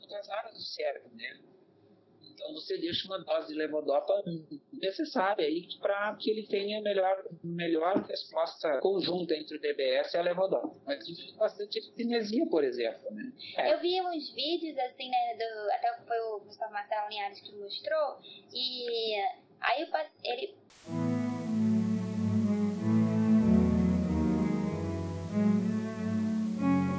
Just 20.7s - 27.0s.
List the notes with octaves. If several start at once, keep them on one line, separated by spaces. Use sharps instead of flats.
A2 E3 B3
A2 F#3 A3
G#2 F#3
G#3
A2 E3 A3
A3
E2 B2 F#3
F#3
D#2 D#3 F#3
G#3
F#2 E3
A2 F#3 G#3
A3
G#2 F#3
F#2 C#3 F#3 C#4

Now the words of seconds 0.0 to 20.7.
outras áreas do cérebro, né? Então você deixa uma dose de levodopa necessária aí para que ele tenha melhor, melhor resposta conjunta entre o DBS e a levodopa. Mas diminui bastante cinesia, por exemplo. Né? É. Eu vi uns vídeos assim, né, do, até foi o Gustavo Marcelo Linhares que mostrou, e aí ele